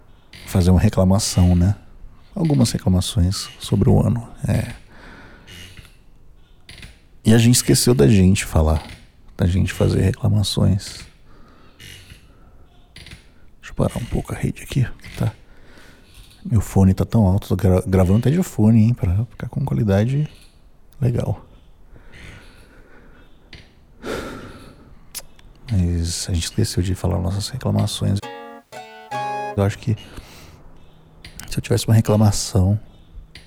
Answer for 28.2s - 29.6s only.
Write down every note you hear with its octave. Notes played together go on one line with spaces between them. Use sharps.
A#3 C#4
A3 E5 F#5
C3 G#3 C#5 G#5